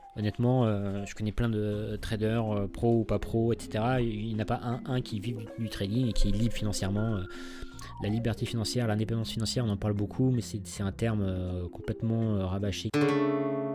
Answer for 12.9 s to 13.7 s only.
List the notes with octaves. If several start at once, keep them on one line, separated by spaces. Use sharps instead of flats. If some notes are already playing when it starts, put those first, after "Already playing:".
D3
C#3
A3